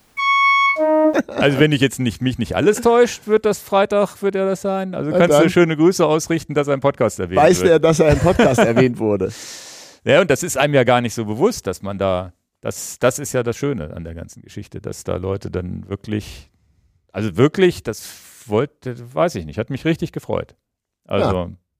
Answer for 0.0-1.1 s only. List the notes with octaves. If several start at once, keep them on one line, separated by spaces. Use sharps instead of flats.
C#6
D#4